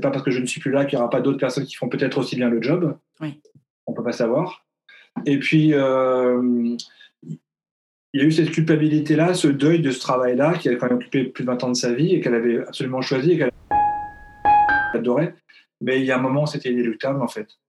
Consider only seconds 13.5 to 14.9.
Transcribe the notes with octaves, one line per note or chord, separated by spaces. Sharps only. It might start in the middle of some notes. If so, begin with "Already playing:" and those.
G#5
G#5
G6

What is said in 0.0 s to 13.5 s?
pas parce que je ne suis plus là qu'il n'y aura pas d'autres personnes qui font peut-être aussi bien le job. Oui. On peut pas savoir. Et puis, euh, il y a eu cette culpabilité-là, ce deuil de ce travail-là, qui a quand même occupé plus de 20 ans de sa vie et qu'elle avait absolument choisi et qu'elle